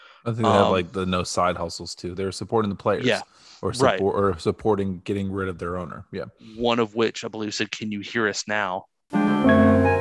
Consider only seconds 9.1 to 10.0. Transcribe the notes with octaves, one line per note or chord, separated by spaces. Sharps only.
F3 G#3 D4 G5
D2 G6
F#2 A3 C4 G#6
C5
A#4 G#5